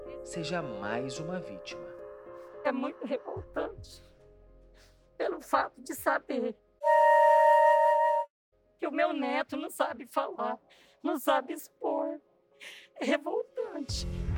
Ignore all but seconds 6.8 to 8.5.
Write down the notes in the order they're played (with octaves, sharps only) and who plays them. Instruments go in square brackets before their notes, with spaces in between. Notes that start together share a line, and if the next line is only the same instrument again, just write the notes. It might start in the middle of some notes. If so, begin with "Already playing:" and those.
[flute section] D5 D#5 A#5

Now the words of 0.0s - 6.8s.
seja mais uma vítima. É muito revoltante pelo fato de saber